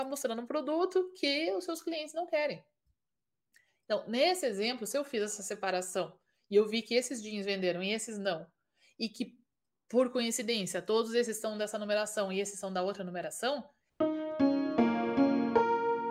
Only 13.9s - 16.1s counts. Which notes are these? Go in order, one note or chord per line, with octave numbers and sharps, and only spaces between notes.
D#4
C#4
A#3
C#4
A#4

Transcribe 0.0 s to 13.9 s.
mostrando um produto que os seus clientes não querem. Então, nesse exemplo, se eu fiz essa separação e eu vi que esses jeans venderam e esses não, e que, por coincidência, todos esses são dessa numeração e esses são da outra numeração,